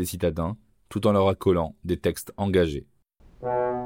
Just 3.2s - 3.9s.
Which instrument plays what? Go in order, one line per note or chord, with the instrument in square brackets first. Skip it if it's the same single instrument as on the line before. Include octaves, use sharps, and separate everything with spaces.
[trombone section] B2